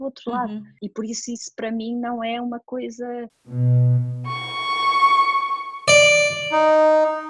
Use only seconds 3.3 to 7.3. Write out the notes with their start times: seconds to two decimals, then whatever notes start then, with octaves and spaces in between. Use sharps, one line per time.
3.47 B2
4.27 C#6
5.88 D5
6.52 D#4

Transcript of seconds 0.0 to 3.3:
outro uhum. lado. E por isso isso para mim não é uma coisa,